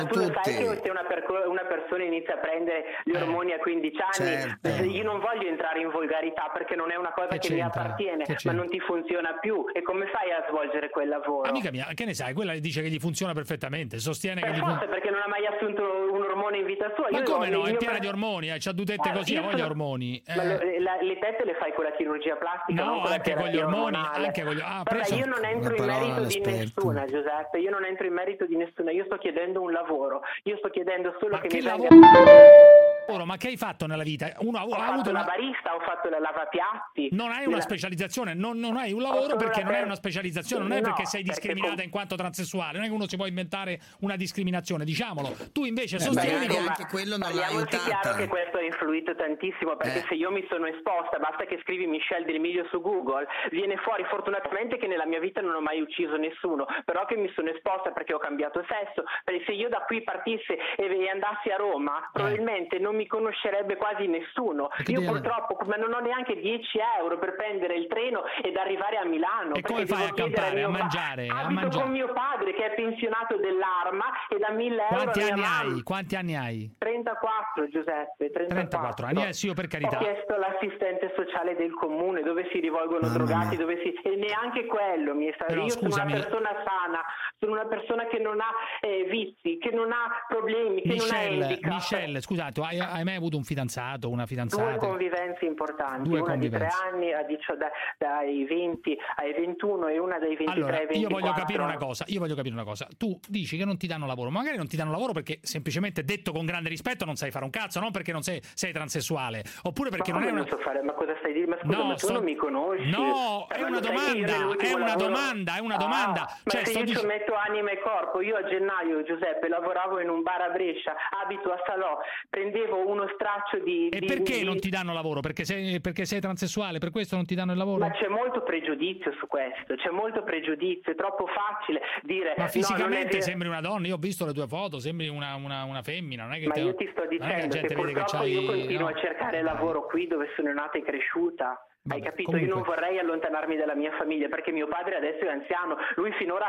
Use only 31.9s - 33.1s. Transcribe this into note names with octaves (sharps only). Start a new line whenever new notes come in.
E4
A5
C5
D5